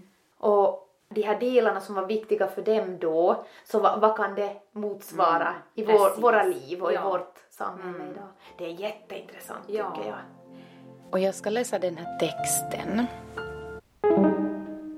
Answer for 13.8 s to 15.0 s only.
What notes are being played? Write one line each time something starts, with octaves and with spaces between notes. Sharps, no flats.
G#4
E4
G3
D#4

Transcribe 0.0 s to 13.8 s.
Och de här delarna som var viktiga för dem då, så vad, vad kan det motsvara Mm, i vår, våra liv och i Ja. vårt samhälle idag? Det är jätteintressant Ja. tycker jag. Och jag ska läsa den här texten.